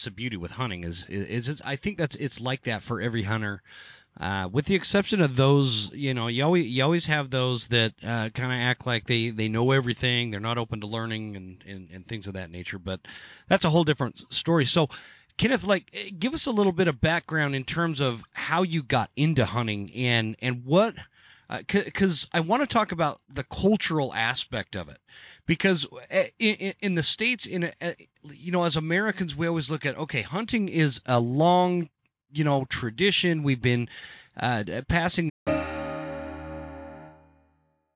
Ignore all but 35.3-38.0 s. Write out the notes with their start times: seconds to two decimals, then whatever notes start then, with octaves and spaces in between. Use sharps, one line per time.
35.47 D#2 C#4 D#4 D#5 D7 E7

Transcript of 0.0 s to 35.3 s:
the beauty with hunting is is, is I think that's it's like that for every hunter. Uh, with the exception of those, you know, you always you always have those that uh, kind of act like they, they know everything. They're not open to learning and, and, and things of that nature. But that's a whole different story. So, Kenneth, like, eh, give us a little bit of background in terms of how you got into hunting and and what, because uh, I want to talk about the cultural aspect of it, because eh, in, in the states, in eh, you know, as Americans, we always look at okay, hunting is a long, you know, tradition. We've been uh, passing